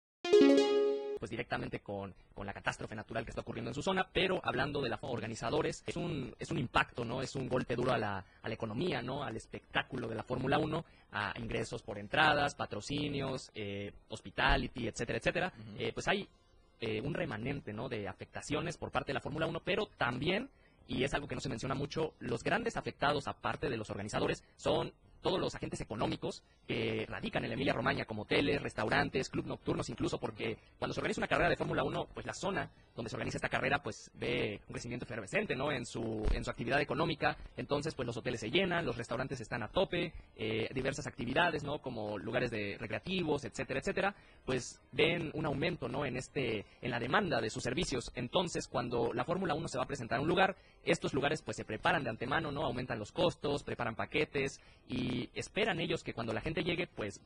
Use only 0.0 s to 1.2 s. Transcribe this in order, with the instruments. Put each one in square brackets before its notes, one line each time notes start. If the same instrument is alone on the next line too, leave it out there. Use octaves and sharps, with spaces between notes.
[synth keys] F4
G#4
C#4
C#5
G#4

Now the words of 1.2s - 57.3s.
pues directamente con, con la catástrofe natural que está ocurriendo en su zona, pero hablando de los organizadores, es un, es un impacto, ¿no? Es un golpe duro a la, a la economía, ¿no? Al espectáculo de la Fórmula 1, a ingresos por entradas, eh, hospitality, etcétera, etcétera. Eh, pues hay eh, un remanente, ¿no? De afectaciones por parte de la Fórmula 1, pero también y es algo que no se menciona mucho, los grandes afectados, aparte de los organizadores, son todos los agentes económicos que radican en la Emilia Romagna, como hoteles, restaurantes, club nocturnos, incluso porque cuando se organiza una carrera de Fórmula 1, pues la zona donde se organiza esta carrera, pues ve un crecimiento efervescente, ¿no? En su, en su actividad económica. Entonces, pues los hoteles se llenan, los restaurantes están a tope, eh, diversas actividades, ¿no? Como lugares de recreativos, etcétera, etcétera, pues ven un aumento, ¿no? En este, en la demanda de sus servicios. Entonces, cuando la Fórmula 1 se va a presentar a un lugar, estos lugares, pues se preparan de antemano, ¿no? Aumentan los costos, preparan paquetes y y esperan ellos que cuando la gente llegue, pues